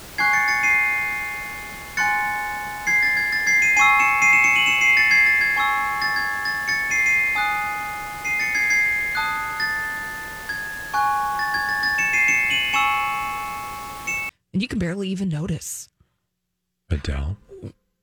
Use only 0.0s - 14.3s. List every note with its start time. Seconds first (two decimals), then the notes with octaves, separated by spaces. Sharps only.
0.18 G#5 C#6 F#6 G#6 C7
0.33 A6 C#7
0.48 A6 C#7
0.63 C7 D#7
1.97 G#5 C6 F#6 A6 C#7
2.87 G#6 C7
3.03 A6
3.17 G#6
3.32 A6
3.47 G#6 C7
3.62 C7 D#7
3.76 G#5 C#6 E6 C7 D#7
3.99 C#7 E7
4.22 C7 D#7
4.33 C#7 E7
4.44 C#7 E7
4.55 D#7 F#7
4.66 C#7 E7
4.81 C7 D#7
4.97 A6 C#7
5.11 G#6 C7
5.26 A6
5.41 G#6
5.56 G#5 C#6 E6
6.02 A6
6.16 G#6
6.45 A6
6.68 A6 C#7
6.91 C7 D#7
7.06 C7 D#7
7.35 G#5 D#6 F#6
8.25 C7 D#7
8.39 A6 C#7
8.55 G#6 C7
8.70 G#6 C7
9.15 A5 D#6 F#6
9.60 A6
10.49 G#6
10.94 G#5 C#6 F#6
11.39 A6
11.54 G#6
11.69 A6
11.83 A6
11.98 C#7 E7
12.13 C7 D#7
12.28 C#7 E7
12.50 D#7 F#7
12.73 G#5 C#6 E6 C#7 E7
14.07 C#7 E7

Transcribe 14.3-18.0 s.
And you can barely even notice. Adele.